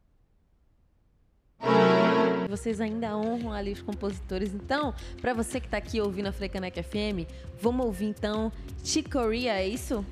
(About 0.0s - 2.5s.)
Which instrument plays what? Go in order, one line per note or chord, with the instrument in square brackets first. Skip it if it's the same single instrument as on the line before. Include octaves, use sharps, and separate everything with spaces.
[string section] C3 F#3 A3 C#4 E4 A#4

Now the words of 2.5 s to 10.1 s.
Vocês ainda honram ali os compositores. Então, para você que está aqui ouvindo a Frecanec FM, vamos ouvir então Chicoria, é isso?